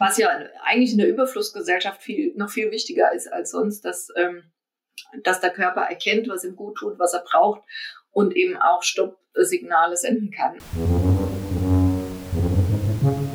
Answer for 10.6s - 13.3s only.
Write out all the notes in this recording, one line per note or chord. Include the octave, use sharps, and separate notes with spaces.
E2
F2
F#2
G2
F2
F#2
E2
F2
F#2
G2
G#2
A2
C#3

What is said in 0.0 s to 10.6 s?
was ja eigentlich in der Überflussgesellschaft viel, noch viel wichtiger ist als sonst, dass, ähm, dass der Körper erkennt, was ihm gut tut, was er braucht und eben auch Stoppsignale senden kann.